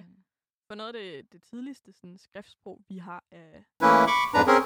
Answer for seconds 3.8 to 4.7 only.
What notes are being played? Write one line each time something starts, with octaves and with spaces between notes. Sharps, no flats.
E3 A3 A#3 C#4 E4 B4
B5 C#6 D6
F2 G#2 D4 B4 A#5
C4 C#4 G#4 A#4